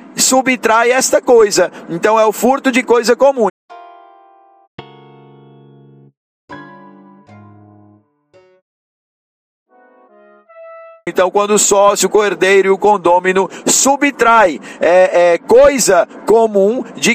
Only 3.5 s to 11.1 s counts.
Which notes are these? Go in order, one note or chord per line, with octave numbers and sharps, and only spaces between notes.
E4 F4 G4 A#4
C#3 G#3 F4 F#4 A4 A#4
D3 G3 C#4 F4 B5 G#6
G#2 F4
F#3
A3 B3 C4 D#4 F#4
G#3 F4 D#5
E5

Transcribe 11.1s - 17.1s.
Então, quando o sócio, o coerdeiro e o condômino subtrai é, é, coisa comum de